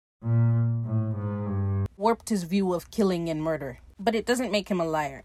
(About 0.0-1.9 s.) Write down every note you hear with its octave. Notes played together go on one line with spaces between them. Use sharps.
A#2
A2
G#2
G2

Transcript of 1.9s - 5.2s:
warped his view of killing and murder. But it doesn't make him a liar.